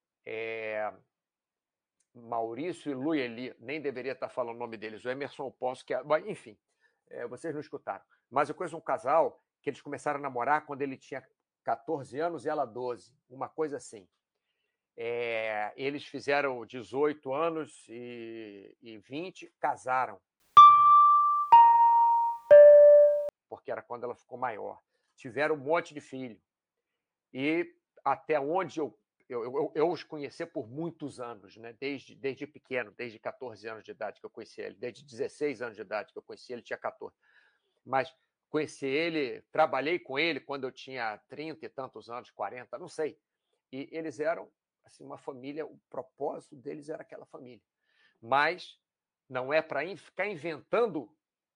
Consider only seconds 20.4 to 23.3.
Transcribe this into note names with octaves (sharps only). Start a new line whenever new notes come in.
D6
A#5
D5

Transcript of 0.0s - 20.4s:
é, Maurício e Lueli, nem deveria estar falando o nome deles, o Emerson Ponce, que é, enfim, é, vocês não escutaram. Mas eu conheço um casal que eles começaram a namorar quando ele tinha 14 anos e ela 12, uma coisa assim. É, eles fizeram 18 anos e, e 20, casaram,